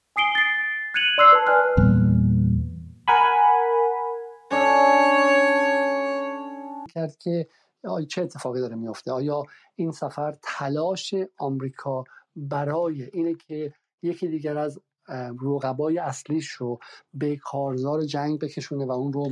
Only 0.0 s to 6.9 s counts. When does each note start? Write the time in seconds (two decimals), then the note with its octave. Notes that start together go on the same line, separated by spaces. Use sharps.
0.16 G#5 D#6 C7 D7 G7
0.35 A6 C7
0.94 F#6 G#6 C#7 D#7 F7 F#7
1.18 D5 C6 E6 F#6 C7
1.32 B4 A5
1.47 B4 D5 G#5 F6 F#6
1.77 E2 A#2 G3 B3
3.08 A#4 F#5 G#5 B5
4.51 C#4 D4 A4 C#5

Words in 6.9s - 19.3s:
کرد که چه اتفاقی داره میفته آیا این سفر تلاش آمریکا برای اینه که یکی دیگر از رقبای اصلیش رو به کارزار جنگ بکشونه و اون رو